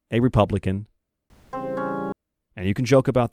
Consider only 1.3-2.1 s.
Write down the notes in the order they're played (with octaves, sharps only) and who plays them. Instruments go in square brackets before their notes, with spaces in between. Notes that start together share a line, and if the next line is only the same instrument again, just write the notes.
[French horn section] C#3 E3 G3 [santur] C4
[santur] C#4